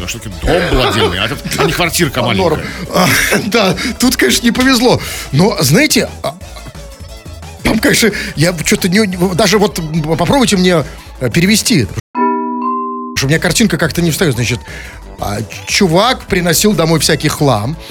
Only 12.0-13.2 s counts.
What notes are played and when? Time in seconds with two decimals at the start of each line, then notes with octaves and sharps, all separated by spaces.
12.15 B3 D#4 G4 B5
12.62 C6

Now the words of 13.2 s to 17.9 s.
что у меня картинка как-то не встает. Значит, а, чувак приносил домой всякий хлам.